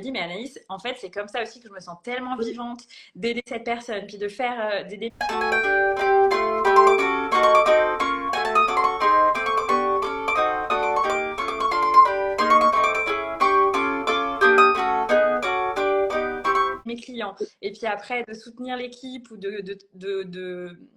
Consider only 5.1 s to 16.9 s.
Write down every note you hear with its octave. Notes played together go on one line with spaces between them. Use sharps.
G#5
A3 D4 F#4 A5
G#5
G5
D4 G4
C4 D#4 G4
A3 C4 F4 C6
A3 D4 G4 B5
C6
D6
C#4 F#4 A4 D6
A#3 D#4 F#4 A4 C#6
C#6
D6
C4 D#4 F#4 A4 D6
A#3 C#4 F4 C#6
A3 C#4 F#4 G#5
A5
D#6
C#4 F#4 A4 D6
C6
C#6
C4 D#4 G#4 C6
A3 C4 D6
C#6
D6
B3 D4 G4 C#6
C#4 F4 A4 D6
D6
C4 D#4 F#4 A4 D#6
A3 D4 F#4 A4 D#6
D6
C#6
A#3 D#4 G4
D6
A3 C#4 F4 C#6
D6
C#6
D4 F4 A4 C6
C6
C6
D4 G4 B5
A#3 D#4 G#4 C6
C#6
C#6
A3 C4 D#4 C#6
D6
D6
C#4 E4 G#4
D4 G4 C#6
C#4 F4 A4 D6
C#4 F4 A4 D6
A#3 D4 G4 D#6
D#6
A3 C#4 F#4 A4
B3 D#4 G#4
C#4 F#4 A4 D6
D4 G4 D6
B3 D#4 G4 D6
C4 E4 G4 C#6
C#6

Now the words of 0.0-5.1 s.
dit, mais Anaïs, en fait, c'est comme ça aussi que je me sens tellement vivante d'aider cette personne, puis de faire, euh, d'aider